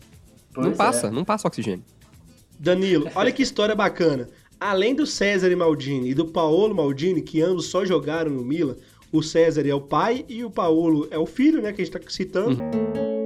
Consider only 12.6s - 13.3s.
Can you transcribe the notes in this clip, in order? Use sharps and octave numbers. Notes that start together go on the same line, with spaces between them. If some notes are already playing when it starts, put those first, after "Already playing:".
Already playing: D#2
A3
C#4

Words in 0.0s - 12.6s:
Pois não é. passa, não passa oxigênio. Danilo, olha que história bacana. Além do César e Maldini e do Paolo Maldini, que ambos só jogaram no Milan, o César é o pai e o Paolo é o filho, né, que a gente tá citando.